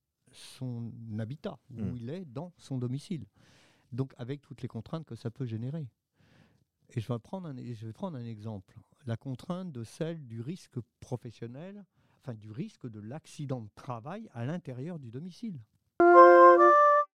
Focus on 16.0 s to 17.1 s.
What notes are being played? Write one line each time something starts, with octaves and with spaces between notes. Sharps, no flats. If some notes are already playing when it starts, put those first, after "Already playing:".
Already playing: F4
C5 C6
D5 D6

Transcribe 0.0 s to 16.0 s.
son habitat, où hmm. il est dans son domicile. Donc avec toutes les contraintes que ça peut générer. Et je vais prendre un, je vais prendre un exemple. La contrainte de celle du risque professionnel enfin du risque de l'accident de travail à l'intérieur du domicile.